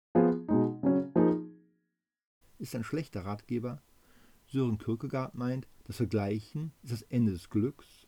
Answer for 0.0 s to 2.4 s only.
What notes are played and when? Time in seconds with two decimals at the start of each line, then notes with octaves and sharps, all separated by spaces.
0.15 F3 B3 F4 G#4
0.48 B2 G#3 D#4
0.83 C#3 F#3 C#4
1.16 F3 A#3 D#4 G#4